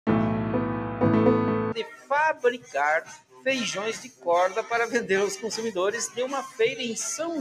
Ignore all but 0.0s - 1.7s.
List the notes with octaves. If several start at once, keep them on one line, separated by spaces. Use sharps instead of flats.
B1 A2 E3 A3
B3
A1 A2 E3 B3
A3
B3
A3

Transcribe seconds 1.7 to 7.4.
de fabricar feijões de corda para vender aos consumidores de uma feira em São